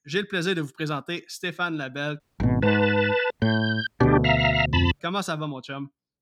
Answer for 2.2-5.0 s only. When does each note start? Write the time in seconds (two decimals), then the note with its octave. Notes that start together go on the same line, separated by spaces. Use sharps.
2.40 G#1 B2
2.62 G#2 B4 A5
3.42 A2 G6
4.00 D2 B2 D4 G4
4.24 E5 F5 A#5
4.73 F2 A5 B5